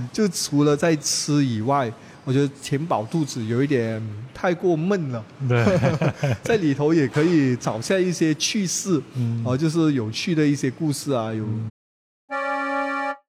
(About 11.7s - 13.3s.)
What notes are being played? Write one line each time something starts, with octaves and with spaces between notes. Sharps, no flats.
C#4 D5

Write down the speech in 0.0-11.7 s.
就除了在吃以外。我觉得填饱肚子有一点太过闷了，对，在里头也可以找下一些趣事，嗯，啊，就是有趣的一些故事啊，有